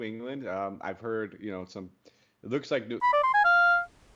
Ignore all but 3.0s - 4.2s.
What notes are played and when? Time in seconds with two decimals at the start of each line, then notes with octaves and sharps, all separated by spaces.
3.02 B5
3.13 D5
3.23 C6
3.34 G#5
3.44 F5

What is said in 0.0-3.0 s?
England. Um, I've heard, you know, some. It looks like